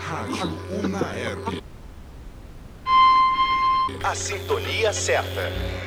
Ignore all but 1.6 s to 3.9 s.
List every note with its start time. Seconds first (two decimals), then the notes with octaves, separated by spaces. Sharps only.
2.88 C6
3.33 C6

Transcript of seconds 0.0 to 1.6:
Rádio Unaerp.